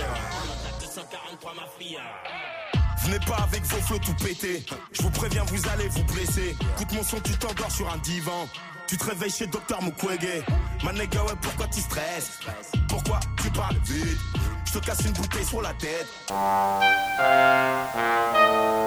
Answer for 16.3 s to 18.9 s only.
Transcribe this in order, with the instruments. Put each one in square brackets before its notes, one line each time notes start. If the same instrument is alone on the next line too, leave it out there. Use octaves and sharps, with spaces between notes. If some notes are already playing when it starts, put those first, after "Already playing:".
Already playing: [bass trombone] G2
[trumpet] G5
[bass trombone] C3 [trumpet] F5
[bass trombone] A#2
[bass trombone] A2 [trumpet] D#5